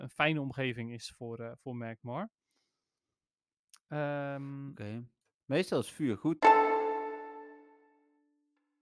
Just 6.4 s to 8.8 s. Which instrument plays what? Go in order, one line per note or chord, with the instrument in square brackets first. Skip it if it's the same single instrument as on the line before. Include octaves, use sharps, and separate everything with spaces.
[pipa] D4 A4 A5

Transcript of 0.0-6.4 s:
een fijne omgeving is voor, eh voor Magmar. Ehm, Oké. Meestal is vuur goed